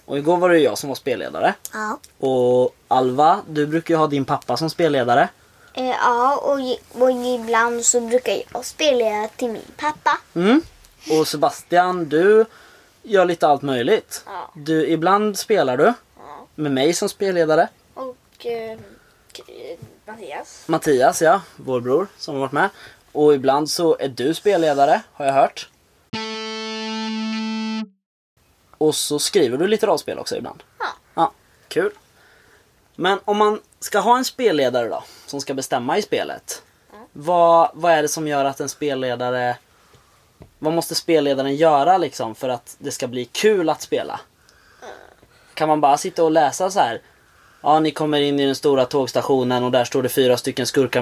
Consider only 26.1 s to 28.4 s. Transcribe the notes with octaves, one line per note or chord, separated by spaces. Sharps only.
A3 A4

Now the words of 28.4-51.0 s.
Och så skriver du lite rollspel också ibland. Ja. Ja, kul. Men om man ska ha en spelledare då, som ska bestämma i spelet. Vad, vad är det som gör att en spelledare... Vad måste spelledaren göra liksom för att det ska bli kul att spela? Kan man bara sitta och läsa så här? Ja, ni kommer in i den stora tågstationen och där står det fyra stycken skurkar